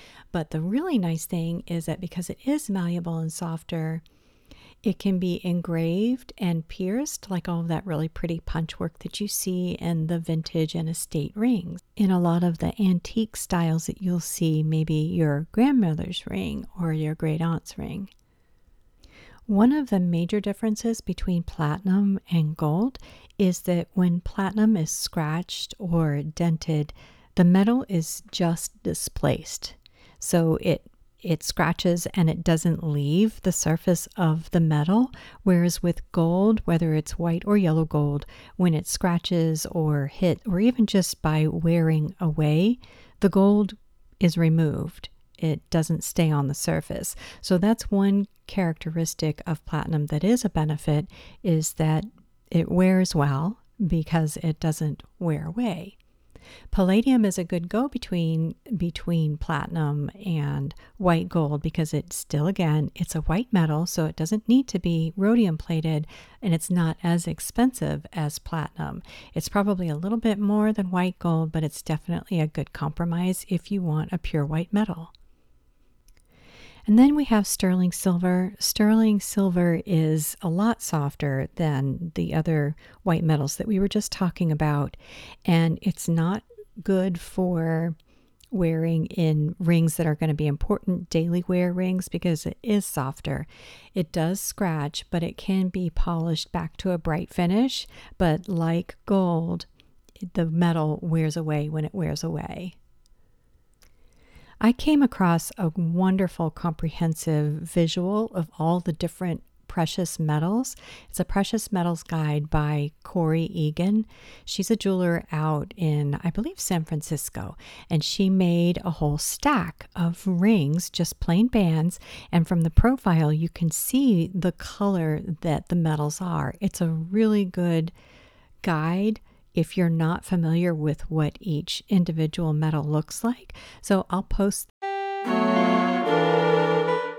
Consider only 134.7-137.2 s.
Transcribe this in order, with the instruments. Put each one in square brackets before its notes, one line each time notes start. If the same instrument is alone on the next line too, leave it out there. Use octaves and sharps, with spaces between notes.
[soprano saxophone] G4
[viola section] F#3 C#5 [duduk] A3 [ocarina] B3
[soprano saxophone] F4
[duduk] E3 [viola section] D4 A#4 [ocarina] A4
[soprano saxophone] B4